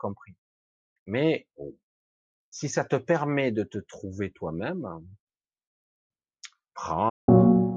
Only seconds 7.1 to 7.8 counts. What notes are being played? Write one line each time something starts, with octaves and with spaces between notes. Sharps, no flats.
A#2 F#3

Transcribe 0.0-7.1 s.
compris. Mais si ça te permet de te trouver toi-même, prends